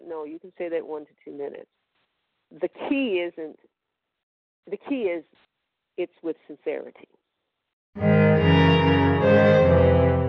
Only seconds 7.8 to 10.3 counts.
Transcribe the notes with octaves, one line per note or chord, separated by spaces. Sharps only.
G#2 D#3
F#2 C#3 E3 A#4
F#2 C#3 E3
G#2 D#3 C5
F2 C3 E3